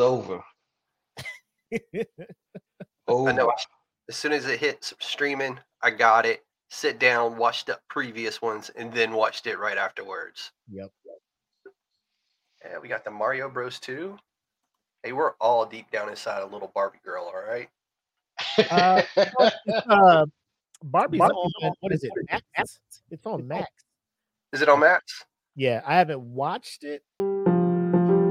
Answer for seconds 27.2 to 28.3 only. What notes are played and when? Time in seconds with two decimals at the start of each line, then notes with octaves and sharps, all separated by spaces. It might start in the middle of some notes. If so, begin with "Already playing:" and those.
Already playing: G3
27.46 F3
27.93 F3
28.09 G3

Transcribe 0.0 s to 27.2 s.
was over. Over. I know. As soon as it hit streaming, I got it. Sit down, watched the previous ones, and then watched it right afterwards. Yep. Yeah, we got the Mario Bros. 2. Hey, we're all deep down inside a little Barbie girl, all right? Uh, uh, Barbie's on what is it? Max? It's on Max. Is it on Max? Yeah, I haven't watched it.